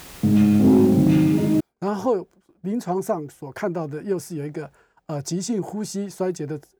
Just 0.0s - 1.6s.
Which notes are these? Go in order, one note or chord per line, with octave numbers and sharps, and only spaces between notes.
G#2
F#3 A3 C4
D#3
G#3
D#4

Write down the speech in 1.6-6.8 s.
然后临床上所看到的又是有一个呃急性呼吸衰竭的